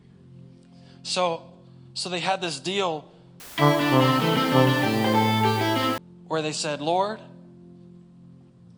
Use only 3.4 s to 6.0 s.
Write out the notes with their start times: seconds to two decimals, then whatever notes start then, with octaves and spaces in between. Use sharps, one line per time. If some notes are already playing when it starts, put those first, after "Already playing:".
3.59 D3 E4
3.81 D4
3.91 C3
4.01 C4
4.21 E3 A3
4.37 C4
4.52 C3 D4
4.68 D4
4.83 A2 G4
5.06 C5
5.14 A4
5.45 G4
5.61 E4
5.76 C4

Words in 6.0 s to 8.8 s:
where they said, Lord,